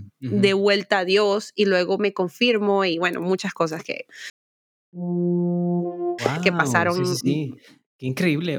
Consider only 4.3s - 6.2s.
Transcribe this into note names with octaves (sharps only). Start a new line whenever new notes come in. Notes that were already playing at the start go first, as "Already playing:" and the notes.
F3
F4